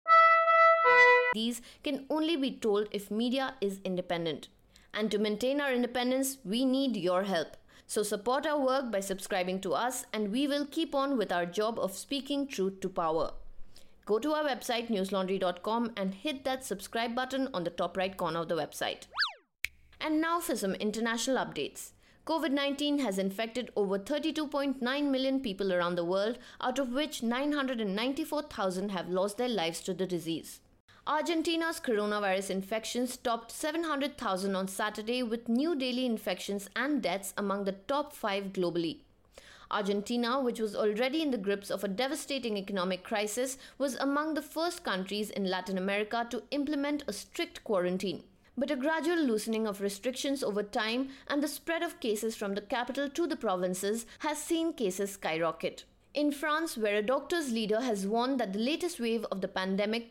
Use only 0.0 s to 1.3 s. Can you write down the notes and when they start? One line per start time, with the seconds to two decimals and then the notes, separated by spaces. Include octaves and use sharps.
0.08 E5
0.47 E5
0.85 B4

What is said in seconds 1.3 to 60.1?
these can only be told if media is independent. And to maintain our independence, we need your help. So support our work by subscribing to us, and we will keep on with our job of speaking truth to power. Go to our website newslaundry.com and hit that subscribe button on the top right corner of the website. And now for some international updates. COVID 19 has infected over 32.9 million people around the world, out of which 994,000 have lost their lives to the disease. Argentina's coronavirus infections topped 700,000 on Saturday, with new daily infections and deaths among the top five globally. Argentina, which was already in the grips of a devastating economic crisis, was among the first countries in Latin America to implement a strict quarantine. But a gradual loosening of restrictions over time and the spread of cases from the capital to the provinces has seen cases skyrocket. In France, where a doctor's leader has warned that the latest wave of the pandemic